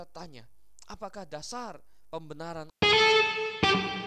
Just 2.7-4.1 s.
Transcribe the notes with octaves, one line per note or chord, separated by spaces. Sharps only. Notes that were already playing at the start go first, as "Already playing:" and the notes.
G#4
A4
G4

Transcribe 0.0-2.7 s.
tanya, apakah dasar pembenaran